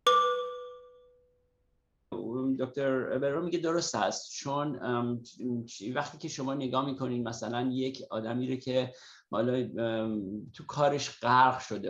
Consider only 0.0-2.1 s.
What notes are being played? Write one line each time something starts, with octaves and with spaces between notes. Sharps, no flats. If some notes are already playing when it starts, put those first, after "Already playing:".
B4 D6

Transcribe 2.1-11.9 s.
دکتر برو میگه درست هست چون وقتی که شما نگاه می‌کنین مثلا یک آدمی رو که حالا تو کارش غرق شده.